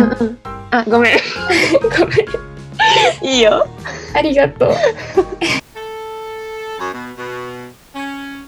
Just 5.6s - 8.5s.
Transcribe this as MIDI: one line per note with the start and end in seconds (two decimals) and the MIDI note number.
5.76 6.77 69
6.79 6.89 42
6.92 7.10 47
7.17 7.66 47
7.95 8.42 61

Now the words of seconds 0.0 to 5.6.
うん。あ、ごめん。ごめん。いいよ。ありがとう。